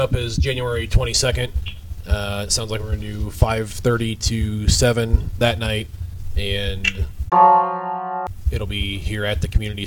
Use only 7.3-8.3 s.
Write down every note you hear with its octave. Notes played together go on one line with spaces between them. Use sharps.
F3 F#3